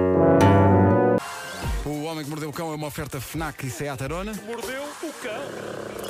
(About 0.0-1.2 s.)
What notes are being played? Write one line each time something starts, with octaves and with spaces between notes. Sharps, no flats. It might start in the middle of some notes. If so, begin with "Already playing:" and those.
Already playing: F#2
E2 C#3 E3
G2
A#2 F#3 B3